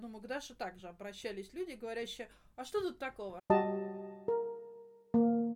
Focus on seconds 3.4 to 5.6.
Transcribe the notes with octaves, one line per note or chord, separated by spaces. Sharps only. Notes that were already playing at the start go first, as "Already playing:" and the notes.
G3 F#4 G4 D#5 A5
A#4
A#3